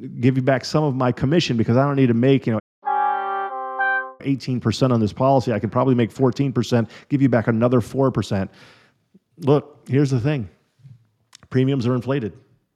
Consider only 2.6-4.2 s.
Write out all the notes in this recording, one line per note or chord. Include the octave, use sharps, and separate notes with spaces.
G3 C#4 G4 G#5
C4 G4
G5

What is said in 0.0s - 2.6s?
give you back some of my commission because I don't need to make, you know,